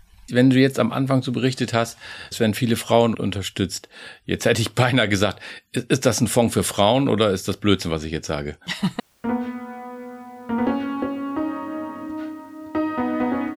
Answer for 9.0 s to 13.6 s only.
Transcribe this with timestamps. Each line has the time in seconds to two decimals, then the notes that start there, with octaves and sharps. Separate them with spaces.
9.24 A#3
9.29 B3
10.49 A#3
10.58 B3
10.67 C#4
11.02 C#4
11.36 D#4
12.75 D#4
12.98 B3
13.20 B3
13.32 C#4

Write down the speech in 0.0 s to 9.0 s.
Wenn du jetzt am Anfang so berichtet hast, es werden viele Frauen unterstützt. Jetzt hätte ich beinahe gesagt, ist, ist das ein Fonds für Frauen oder ist das Blödsinn, was ich jetzt sage?